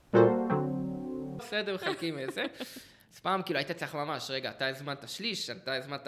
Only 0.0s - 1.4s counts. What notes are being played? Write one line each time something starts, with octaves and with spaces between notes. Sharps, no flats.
A#2 G3 A#3 F#4 A4 C5
D3 F#3 C4